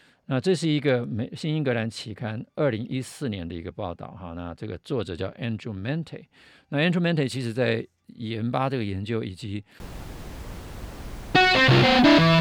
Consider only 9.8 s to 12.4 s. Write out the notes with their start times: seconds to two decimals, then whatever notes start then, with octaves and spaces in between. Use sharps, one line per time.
11.36 F#4
11.55 C4
11.68 C2 F4
11.83 B3 C5
12.04 D4 E4
12.18 E3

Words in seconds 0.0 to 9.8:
那这是一个美《新英格兰期刊》二零一四年的一个报道哈。那这个作者叫 Andrew Mente。那 Andrew Mente 其实在盐巴这个研究，以及